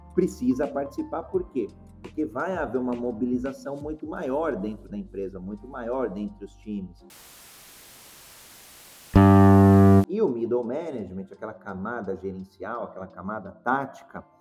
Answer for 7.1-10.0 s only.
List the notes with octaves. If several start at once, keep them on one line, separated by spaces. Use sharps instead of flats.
G2